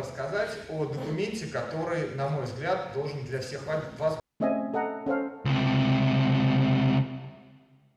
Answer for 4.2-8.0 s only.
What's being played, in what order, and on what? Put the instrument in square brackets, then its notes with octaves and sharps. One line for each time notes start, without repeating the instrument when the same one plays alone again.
[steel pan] A3 C4 C#4 D#5 E5 G#5
A4 D#5 F#5 A#5
C#4 A4 C5 F5
[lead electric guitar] C#2 C3